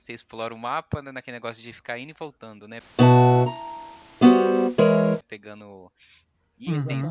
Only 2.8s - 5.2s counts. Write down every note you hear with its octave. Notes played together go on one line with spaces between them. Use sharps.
B2 E4 F#4 A5
A#5
G3 B3 F#4 C5
E3 G#3 A#4 C#5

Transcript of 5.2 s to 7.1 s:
Pegando itens, Uhum.